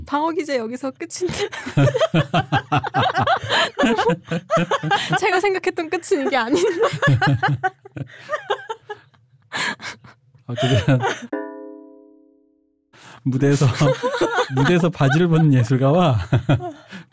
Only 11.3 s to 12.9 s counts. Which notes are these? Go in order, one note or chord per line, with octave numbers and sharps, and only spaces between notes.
C#4 D#4 G#4 C5 E5 B5